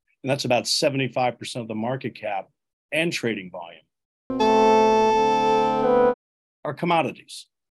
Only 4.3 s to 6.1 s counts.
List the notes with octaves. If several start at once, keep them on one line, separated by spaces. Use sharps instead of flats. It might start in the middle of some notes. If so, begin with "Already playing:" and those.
Already playing: B2 C4
A3 A4
D3 A3 C4
B3 B4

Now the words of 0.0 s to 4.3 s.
and that's about 75% of the market cap and trading volume,